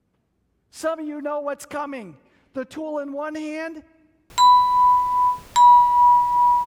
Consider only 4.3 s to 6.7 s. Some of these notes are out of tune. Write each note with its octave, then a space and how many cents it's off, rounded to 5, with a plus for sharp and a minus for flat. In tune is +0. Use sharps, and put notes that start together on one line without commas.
B5 +5
B5 -25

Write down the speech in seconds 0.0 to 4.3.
Some of you know what's coming the tool in one hand